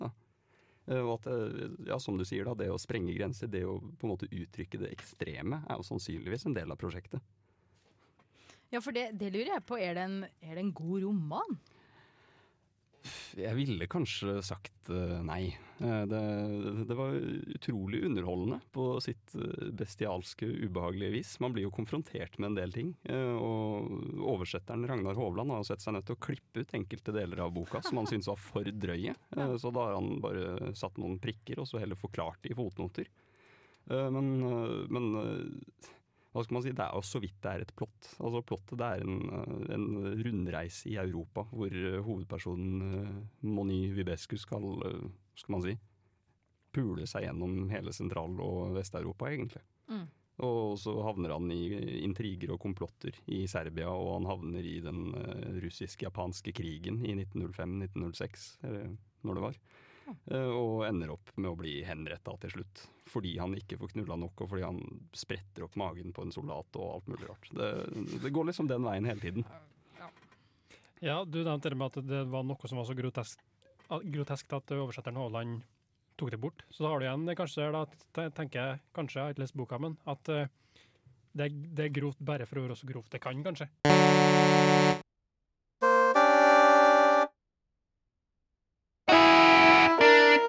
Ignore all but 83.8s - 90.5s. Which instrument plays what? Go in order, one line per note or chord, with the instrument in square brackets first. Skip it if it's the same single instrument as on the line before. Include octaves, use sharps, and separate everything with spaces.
[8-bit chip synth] D3 F#3
[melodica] A#3 C5
C#4 D4 G4 D5
[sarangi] E4 [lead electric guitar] F#4 G#4
[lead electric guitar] D4 [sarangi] A#4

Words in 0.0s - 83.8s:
Da. Eh, Og at, eh, ja, som du sier, da, det å sprenge grenser, det å på en måte uttrykke det ekstreme, er jo sannsynligvis en del av prosjektet. Ja, for det, det lurer jeg på. Er det en, er det en god roman? Jeg ville kanskje sagt eh, nei. Eh, Det, det var utrolig underholdende på sitt eh, bestialske, ubehagelige vis. Man blir jo konfrontert med en del ting. Og oversetteren Ragnar Hovland har sett seg nødt til å klippe ut enkelte deler av boka som han syntes var for drøye. Så da har han bare satt noen prikker og så heller forklart det i fotnoter. Men, men hva skal man si, det er så vidt det er et plott. Altså Plottet det er en, eh, en rundreise i Europa hvor eh, hovedpersonen eh, Moni Vibescu skal, skal man si, pule seg gjennom hele Sentral- og Vest-Europa, egentlig. Mm. Og så havner han i intriger og komplotter i Serbia, og han havner i den russisk-japanske krigen i 1905-1906, eller når det var. Eh, og ender opp med å bli henretta til slutt. Fordi han ikke får knulla nok, og fordi han spretter opp magen på en soldat og alt mulig rart. Det, det går liksom den veien hele tiden. Ja, du nevnte det med at det var noe som var så grotesk, grotesk at oversetteren Haaland tok det bort. Så da har du igjen det kanskje, da tenker jeg, kanskje, jeg har ikke lest boka, men at eh, det, det er grovt bare for å være så grovt det kan, kanskje.